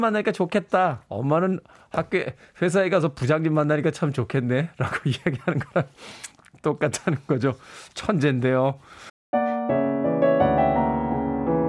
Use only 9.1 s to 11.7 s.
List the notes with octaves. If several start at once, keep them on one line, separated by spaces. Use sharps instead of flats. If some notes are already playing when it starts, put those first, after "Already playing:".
A#3 D5 F#5
C#3 C#5 E5
E3 D5
C#5 E5
D2 D5 F#5
E5 G5
A#3 F#5 A#5
C#3
E3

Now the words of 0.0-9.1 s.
만나니까 좋겠다. 엄마는 학교, 회사에 가서 부장님 만나니까 참 좋겠네. 라고 이야기하는 거랑 똑같다는 거죠. 천재인데요.